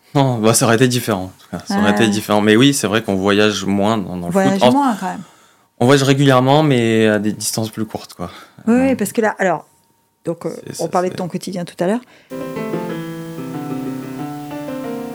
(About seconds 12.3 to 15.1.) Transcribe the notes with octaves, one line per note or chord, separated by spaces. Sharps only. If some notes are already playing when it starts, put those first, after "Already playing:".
Already playing: E3 G3 C4
C4
A3
F3
E3
C3
D3
C3
C3
C3
D3
D4
C4
A#3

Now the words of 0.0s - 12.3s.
Non, bah, ça aurait été différent. Ça aurait été différent. Mais oui, c'est vrai qu'on voyage moins dans, le voyage foot. moins quand même. On voyage régulièrement, mais à des distances plus courtes, quoi. Oui, parce que là, alors, donc, euh, on parlait de ton quotidien tout à l'heure.